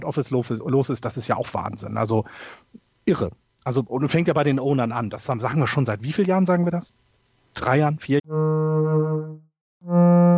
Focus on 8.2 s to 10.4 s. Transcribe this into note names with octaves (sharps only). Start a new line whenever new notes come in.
D#3
F3